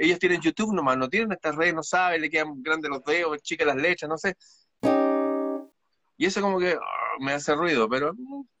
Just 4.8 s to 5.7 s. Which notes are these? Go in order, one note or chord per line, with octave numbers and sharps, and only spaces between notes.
C#4 D#4 G4